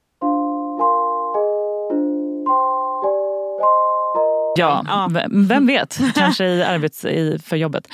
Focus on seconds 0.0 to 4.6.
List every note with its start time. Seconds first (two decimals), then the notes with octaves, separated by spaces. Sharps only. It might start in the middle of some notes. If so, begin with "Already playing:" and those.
0.21 D4 F4 C5 F5 C6
0.77 F4 A#4 F5 G#5 C6
1.34 G#4 D#5 G#5
1.90 D4 F4 C5
2.46 C5 G5 C6
3.02 G4 D5 G#5
3.58 C5 D#5 G#5 C6
4.14 F4 A#4 D#5 A#5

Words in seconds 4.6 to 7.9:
Ja, ja. vem vet. Kanske i arbets, i, för jobbet.